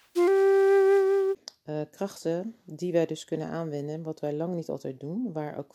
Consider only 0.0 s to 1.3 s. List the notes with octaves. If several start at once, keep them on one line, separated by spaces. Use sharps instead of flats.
F4
G4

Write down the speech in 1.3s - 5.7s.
uh, krachten die wij dus kunnen aanwenden, wat wij lang niet altijd doen, waar ook